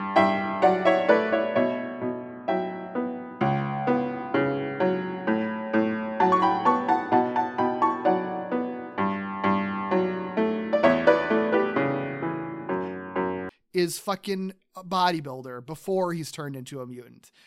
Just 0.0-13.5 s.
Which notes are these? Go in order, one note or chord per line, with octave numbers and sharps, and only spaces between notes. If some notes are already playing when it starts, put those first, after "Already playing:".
Already playing: G2
G2 E5 G5
F#3 D5 F#5
C#5 E5
A3 B4 D5
C#5 E5
B2 C#5 E5
B2
F#3 E5 G5
B3
C#2
B3
C#3
F#3
A2
A2
F#3 F#5 A5
C#6
G5 B5
B3 A5 C#6
F#5 A5
B2 F#5 A5
F#5 A5
B2 G5 B5
A5 C#6
F#3 D5 F#5
B3
G2
G2
F#3
A3
D5
E2 C#5 E5
B4 D5
A3
G4 B4
C#3
E3
F#2
F#2